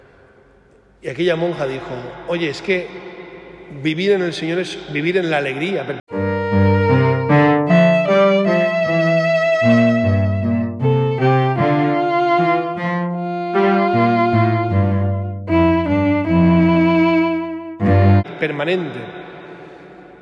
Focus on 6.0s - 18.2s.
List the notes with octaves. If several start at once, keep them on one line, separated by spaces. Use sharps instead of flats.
G2 A#4
G2
C3
D3
F3 E5
G3 D5
F3 E5
E3
A#2
G2
A#2
C3 A4
C3 G4
D3 F4
E3
F3
F4
G3
A#2
A2
G2
F2 E4
G2 D4
F2 E4
G2 F4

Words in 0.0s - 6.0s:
Y aquella monja dijo, oye, es que vivir en el Señor es vivir en la alegría